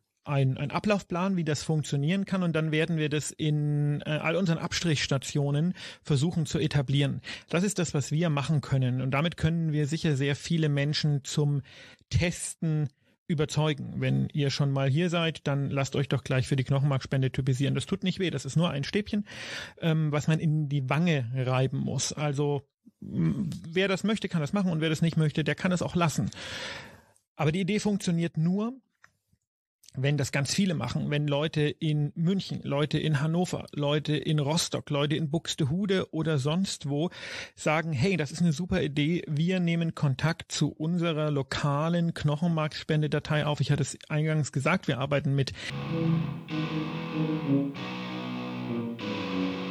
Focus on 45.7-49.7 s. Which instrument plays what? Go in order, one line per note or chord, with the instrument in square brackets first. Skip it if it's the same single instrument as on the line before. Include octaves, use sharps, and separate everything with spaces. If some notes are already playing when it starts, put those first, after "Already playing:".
Already playing: [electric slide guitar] E2 C#3 G#3 B3
[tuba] E3
[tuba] D#3 [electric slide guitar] E3 G#3 B3
[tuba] D#3
C#3
[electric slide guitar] B2 F#3 B3 D#4
[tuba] A#2
[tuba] G#2 [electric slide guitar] F#3 C#4 E4 B4
[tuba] F#2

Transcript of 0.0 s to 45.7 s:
ein, ein Ablaufplan, wie das funktionieren kann und dann werden wir das in äh, all unseren Abstrichstationen versuchen zu etablieren. Das ist das, was wir machen können und damit können wir sicher sehr viele Menschen zum Testen überzeugen. Wenn ihr schon mal hier seid, dann lasst euch doch gleich für die Knochenmarkspende typisieren. Das tut nicht weh, das ist nur ein Stäbchen, ähm, was man in die Wange reiben muss. Also wer das möchte, kann das machen und wer das nicht möchte, der kann es auch lassen. Aber die Idee funktioniert nur, wenn das ganz viele machen, wenn Leute in München, Leute in Hannover, Leute in Rostock, Leute in Buxtehude oder sonst wo sagen, hey, das ist eine super Idee, wir nehmen Kontakt zu unserer lokalen Knochenmarkspende-Datei auf. Ich hatte es eingangs gesagt, wir arbeiten mit